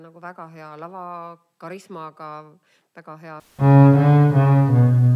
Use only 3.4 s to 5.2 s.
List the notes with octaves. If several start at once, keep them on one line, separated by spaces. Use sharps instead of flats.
C#3
D3
C#3
B2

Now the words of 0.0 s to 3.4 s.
nagu väga hea lavakarismaga, väga hea